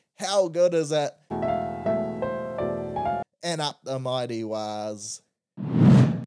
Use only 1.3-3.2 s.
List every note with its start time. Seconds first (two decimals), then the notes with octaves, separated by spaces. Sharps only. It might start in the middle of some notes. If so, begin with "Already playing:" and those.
Already playing: E2 B2 A3 G#5
1.42 E5
1.48 F5
1.86 E2 B2 A3 E5
2.22 C5
2.58 E2 B2 A3 D5
2.96 G#5
3.05 F5